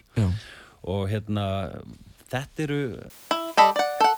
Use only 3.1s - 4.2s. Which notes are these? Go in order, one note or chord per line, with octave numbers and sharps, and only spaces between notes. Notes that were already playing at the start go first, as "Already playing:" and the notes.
E4
G3 A4 D#5 B5
D5 F#5
A4 F#5